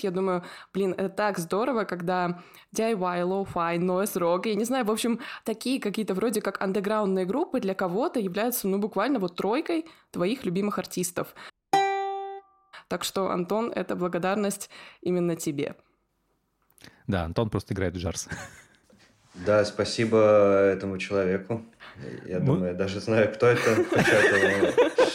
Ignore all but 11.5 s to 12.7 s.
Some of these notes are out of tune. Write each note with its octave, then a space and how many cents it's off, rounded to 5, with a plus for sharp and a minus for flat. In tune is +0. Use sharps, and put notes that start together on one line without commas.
G4 +0 G5 +0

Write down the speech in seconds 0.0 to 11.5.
Я думаю, блин, это так здорово, когда DIY, lo-fi, noise rock, я не знаю, в общем, такие какие-то вроде как андеграундные группы для кого-то являются, ну, буквально вот тройкой твоих любимых артистов.